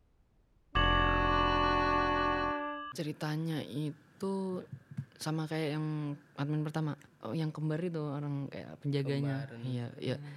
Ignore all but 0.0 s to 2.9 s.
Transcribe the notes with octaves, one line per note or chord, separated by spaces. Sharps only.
F1 D4 F#4 D6 G#6 F#7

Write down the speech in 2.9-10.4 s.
Ceritanya itu sama kayak yang admin pertama. Oh, yang kembar itu orang kayak penjaganya. Iya, iya.